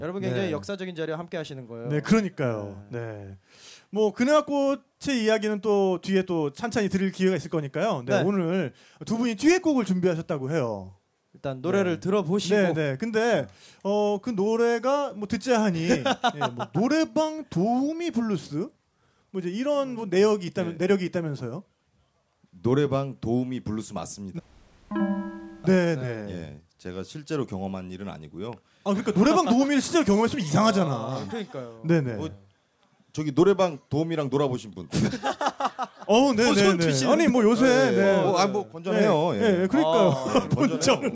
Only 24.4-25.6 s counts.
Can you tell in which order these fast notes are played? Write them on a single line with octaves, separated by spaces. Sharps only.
G#3 E4 G3